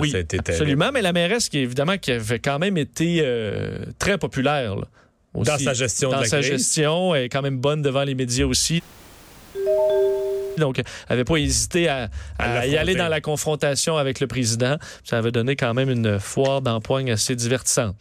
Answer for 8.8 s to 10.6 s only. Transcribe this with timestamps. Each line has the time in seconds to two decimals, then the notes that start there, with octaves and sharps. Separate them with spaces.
9.55 G4
9.66 D#5
9.78 A5
9.90 G4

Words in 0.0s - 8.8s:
oui, ça a été terrible. absolument. Mais la mairesse, qui évidemment, qui avait quand même été euh, très populaire. là, aussi. Dans sa gestion de Dans la sa crise. gestion, elle est quand même bonne devant les médias aussi.